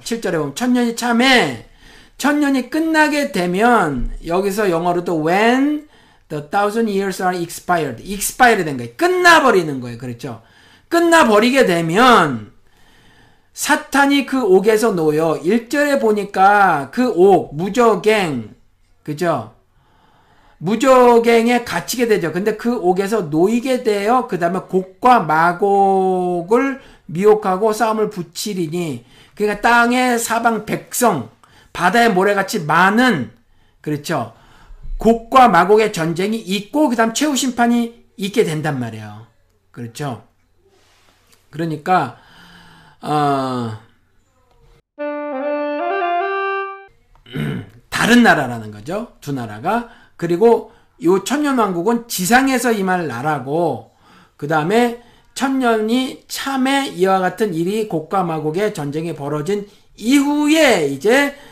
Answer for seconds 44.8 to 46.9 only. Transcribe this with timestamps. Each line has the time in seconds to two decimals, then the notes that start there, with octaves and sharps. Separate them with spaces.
45.00 D4
45.33 C4
45.41 D4
45.80 F4
45.90 G4
46.01 F4
46.21 G4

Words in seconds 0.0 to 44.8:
7절에 보면 천년이 참에, 천년이 끝나게 되면, 여기서 영어로도 when the thousand years are expired, expired 된 거예요. 끝나버리는 거예요. 그렇죠? 끝나버리게 되면, 사탄이 그 옥에서 놓여 1절에 보니까 그 옥, 무적갱, 그죠? 무적갱에 갇히게 되죠. 근데 그 옥에서 놓이게 되어 그 다음에 곡과 마곡을 미혹하고 싸움을 붙이리니 그러니까 땅의 사방 백성, 바다의 모래같이 많은 그렇죠. 곡과 마곡의 전쟁이 있고 그 다음 최후 심판이 있게 된단 말이에요. 그렇죠. 그러니까 어,